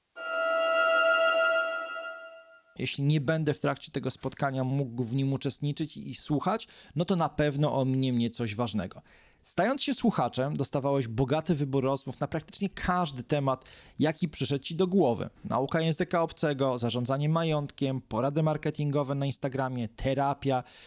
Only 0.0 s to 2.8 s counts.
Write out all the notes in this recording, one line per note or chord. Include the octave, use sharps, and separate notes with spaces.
E5 F6